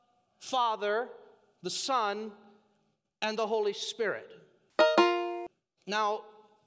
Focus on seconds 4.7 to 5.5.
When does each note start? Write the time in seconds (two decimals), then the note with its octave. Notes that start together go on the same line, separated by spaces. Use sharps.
4.79 A#4 D#5
4.98 F4 A#4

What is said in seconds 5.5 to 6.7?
Now,